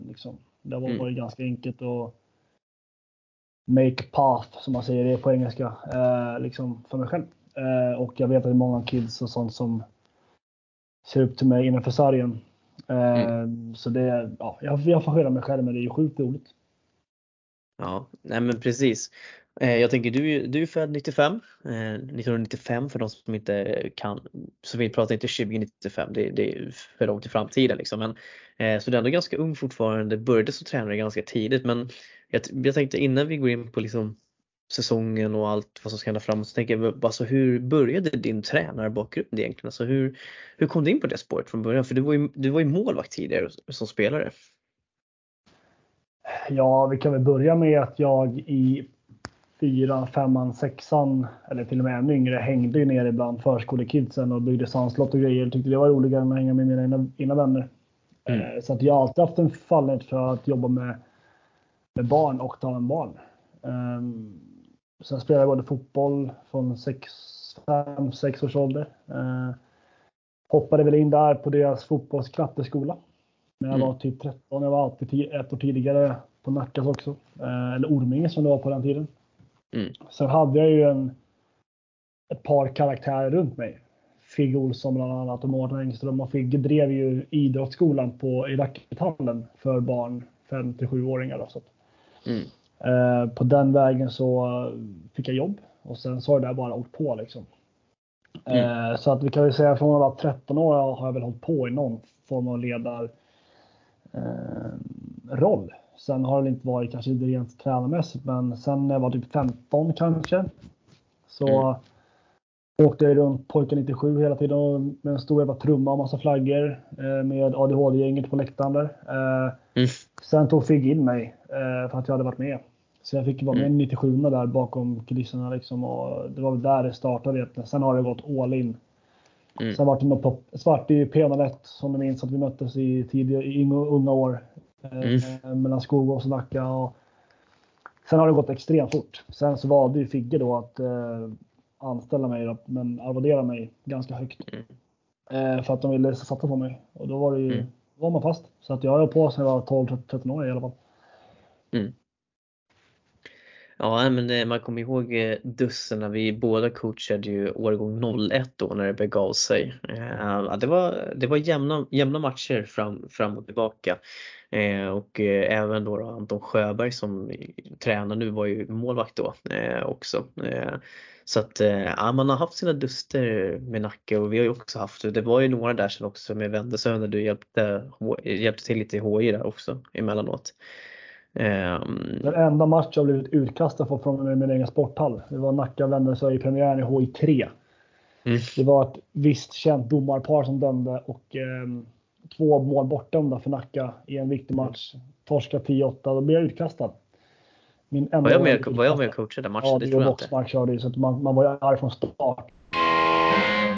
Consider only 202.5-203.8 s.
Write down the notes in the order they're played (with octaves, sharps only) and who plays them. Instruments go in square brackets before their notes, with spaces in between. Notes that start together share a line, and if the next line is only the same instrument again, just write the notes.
[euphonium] E2 [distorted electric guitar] A#3 C#4 [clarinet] C6
[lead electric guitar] G#2 C5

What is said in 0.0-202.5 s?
Liksom. Det har varit mm. ganska enkelt att make path som man säger det på engelska eh, liksom för mig själv. Eh, och jag vet att det är många kids och sånt som ser upp till mig innanför sargen. Eh, mm. Så det, ja, jag, jag får skylla mig själv men det är ju sjukt roligt. Ja, nej men precis. Eh, jag tänker du, du är född 95, 1995 eh, för de som inte kan, så vi pratar inte 2095, det, det är för långt i framtiden liksom. Men, eh, så du är ändå ganska ung fortfarande, började som tränare ganska tidigt men jag, jag tänkte innan vi går in på liksom säsongen och allt vad som ska hända framåt så tänker jag alltså hur började din tränarbakgrund egentligen? Alltså hur, hur kom du in på det spåret från början? För du var ju, du var ju målvakt tidigare som spelare. Ja, vi kan väl börja med att jag i fyran, femman, sexan eller till och med ännu yngre hängde ju ner ibland förskolekidsen och byggde sandslott och grejer. Tyckte det var roligare än att hänga med mina egna vänner. Mm. Eh, så att jag har alltid haft en fallenhet för att jobba med, med barn och ta med barn. Um, sen spelade jag både fotboll från 5-6 års ålder. Uh, hoppade väl in där på deras fotbollsknatteskola. När jag mm. var typ 13. Jag var alltid ett år tidigare på Nackas också. Uh, eller Orminge som det var på den tiden. Mm. Sen hade jag ju en, ett par karaktärer runt mig. Figge Olsson bland annat och Mårten Engström och Figge drev ju idrottsskolan på, i rackethallen för barn 5 till 7-åringar. Mm. Eh, på den vägen så fick jag jobb och sen så har det där bara åkt på liksom. Mm. Eh, så att vi kan väl säga från att vara 13 år har jag väl hållit på i någon form av ledarroll. Eh, Sen har det inte varit kanske rent tränarmässigt, men sen när jag var typ 15 kanske så mm. åkte jag runt pojken 97 hela tiden med en stor jävla trumma och massa flaggor eh, med ADHD-gänget på läktaren där. Eh, mm. Sen tog Figg in mig eh, för att jag hade varit med. Så jag fick vara med mm. 97 där bakom kulisserna liksom och det var väl där det startade egentligen. Sen har det gått all in Mm. Sen var det något svart i P1 som ni minns att vi möttes i, tidiga, i unga år. Mm. Eh, mellan Skogås och Nacka. Och sen har det gått extremt fort. Sen så valde ju Figge då att eh, anställa mig, då, men arvodera mig ganska högt. Mm. Eh, för att de ville satsa på mig. Och då var det ju, mm. var man fast. Så att jag har på sedan jag var 12-13 år i alla fall. Mm. Ja, men man kommer ihåg eh, dussen när vi båda coachade ju årgång 01 då när det begav sig. Eh, det var, det var jämna, jämna matcher fram, fram och tillbaka. Eh, och även då, då Anton Sjöberg som tränar nu var ju målvakt då också. Så att ja, man har haft sina duster med Nacka och vi har ju också haft, det var ju några där sen också med Wendelsö när du hjälpte, hjälpte till lite i HI där också emellanåt. Um, Den enda match jag blivit utkastad från min egen sporthall. Det var Nacka vände sig i premiären i HI3. Mm. Det var ett visst känt domarpar som dömde och um, två mål bortdömda för Nacka i en viktig match. Torska 10-8, då blev jag utkastad. Min var, jag med, var jag med och coachade matchen? Ja, det tror jag inte. körde så att man, man var ju arg från start.